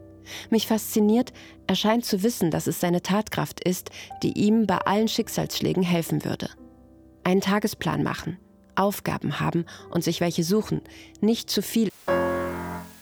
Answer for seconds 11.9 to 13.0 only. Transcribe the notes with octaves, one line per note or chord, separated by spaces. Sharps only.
F1 F2 F3 C#5